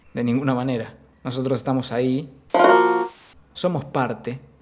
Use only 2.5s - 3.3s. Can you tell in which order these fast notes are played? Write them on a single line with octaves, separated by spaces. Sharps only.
F3 F4 F#4 A#3